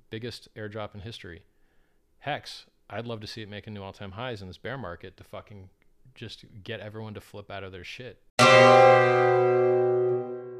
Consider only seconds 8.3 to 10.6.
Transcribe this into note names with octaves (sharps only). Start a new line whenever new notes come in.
B2 G4 C5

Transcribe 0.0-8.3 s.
Biggest airdrop in history. Hex I'd love to see it making new all-time highs in this bear market to fucking just get everyone to flip out of their shit